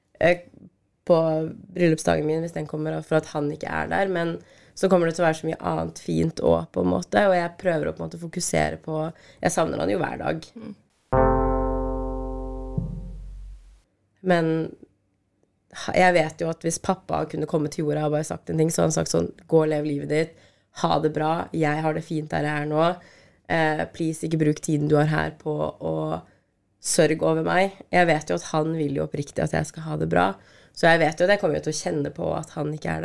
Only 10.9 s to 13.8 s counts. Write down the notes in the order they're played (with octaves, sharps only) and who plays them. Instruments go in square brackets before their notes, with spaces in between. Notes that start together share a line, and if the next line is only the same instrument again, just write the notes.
[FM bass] F#1 [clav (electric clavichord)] C3 A3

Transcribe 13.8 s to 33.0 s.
Men ha- jeg vet jo at hvis pappa kunne komme til jorda og bare sagt en ting, så hadde han sagt sånn Gå og lev livet ditt. Ha det bra. Jeg har det fint der jeg er nå. Eh, please, ikke bruk tiden du har her på å sørge over meg. Jeg vet jo at han vil jo oppriktig at jeg skal ha det bra. Så jeg vet jo at jeg kommer til å kjenne på at han ikke er